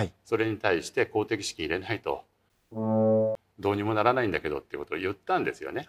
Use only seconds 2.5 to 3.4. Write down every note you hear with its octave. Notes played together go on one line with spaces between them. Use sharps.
A2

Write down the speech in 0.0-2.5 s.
それに対して公的資金入れないと